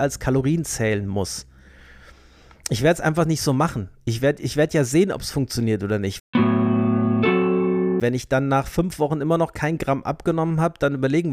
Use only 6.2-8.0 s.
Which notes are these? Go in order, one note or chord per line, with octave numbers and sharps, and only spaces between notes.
A2 F#3 B3
F#3 C4 F#4 A4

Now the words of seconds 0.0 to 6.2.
als Kalorien zählen muss ich werde es einfach nicht so machen. Ich werde ich werd ja sehen, ob es funktioniert oder nicht.